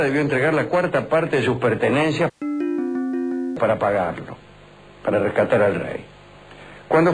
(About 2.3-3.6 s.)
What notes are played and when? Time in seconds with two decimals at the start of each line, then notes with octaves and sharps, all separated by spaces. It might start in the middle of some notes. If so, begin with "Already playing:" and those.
2.42 D4
2.60 F4
2.78 C4
2.95 C4
3.13 F4
3.31 C4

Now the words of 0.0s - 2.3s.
debió entregar la cuarta parte de sus pertenencias